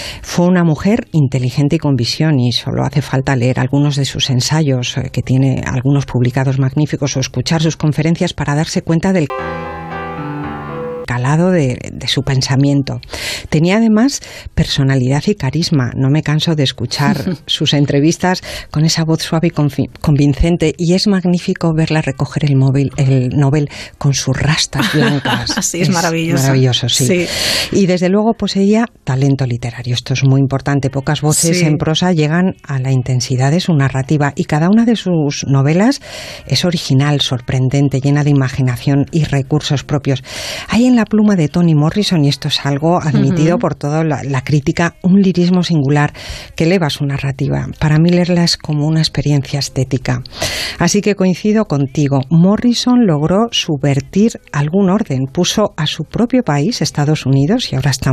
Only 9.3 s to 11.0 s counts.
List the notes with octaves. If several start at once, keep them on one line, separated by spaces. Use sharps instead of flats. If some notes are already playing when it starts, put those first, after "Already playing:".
Already playing: G4 C5
E2
E2
E2 G4
D3
D2
E3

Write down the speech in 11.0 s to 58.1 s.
calado de, de su pensamiento. Tenía además personalidad y carisma. No me canso de escuchar sus entrevistas con esa voz suave y convincente y es magnífico verla recoger el móvil, el Nobel con sus rastas blancas. sí, es, maravilloso. Maravilloso, sí. Y desde luego poseía talento literario. Esto es muy importante. Pocas voces en prosa llegan a la intensidad de su narrativa y cada una de sus novelas es original, sorprendente, llena de imaginación y recursos propios. Hay en la pluma de Toni Morrison, y esto es algo admitido por toda la, la crítica, un lirismo singular que eleva su narrativa. Para mí leerla es como una experiencia estética. Así que coincido contigo. Morrison logró subvertir algún orden, puso a su propio país, Estados Unidos, y ahora está